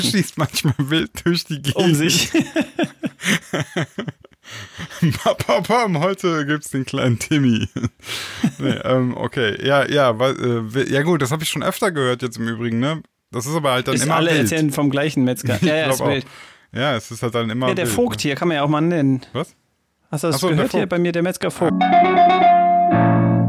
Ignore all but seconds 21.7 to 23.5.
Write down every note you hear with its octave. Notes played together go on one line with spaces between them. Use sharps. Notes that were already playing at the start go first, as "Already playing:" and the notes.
Already playing: F#3 A3 C#4
F#5
F4 F5
F#4 F#5
F4 F5
F#4 F#5
F4 F5
A#2 F3 A3 C#4 E4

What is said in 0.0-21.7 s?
schießt manchmal wild durch die Gegend. um sich. Papa, Pam, heute gibt's den kleinen Timmy. nee, ähm, okay, ja, ja, weil, äh, ja gut, das habe ich schon öfter gehört jetzt im Übrigen, ne? Das ist aber halt dann Ist immer alle wild. erzählen vom gleichen Metzger. Ja, ja, ist wild. Ja, es ist halt dann immer Ja, der wild, Vogt hier kann man ja auch mal nennen. Ne? Was? Hast du das so, gehört hier bei mir, der Metzger Vogt?